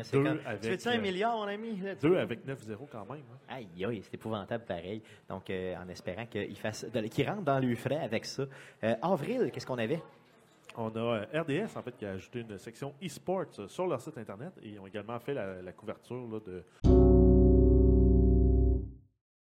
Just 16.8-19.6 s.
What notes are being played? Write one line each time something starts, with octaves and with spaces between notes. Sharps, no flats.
B1 G2 C3 F#3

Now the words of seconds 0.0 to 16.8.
C'est deux avec, Tu veux-tu un euh, milliard, mon ami? Là, 2 avec 9-0 quand même. hein. Aïe, aïe, c'est épouvantable pareil. Donc, euh, en espérant qu'il fasse, qu'il rentre dans le frais avec ça. Euh, avril, qu'est-ce qu'on avait? On a euh, RDS, en fait, qui a ajouté une section e-sports euh, sur leur site Internet et ils ont également fait la, couverture de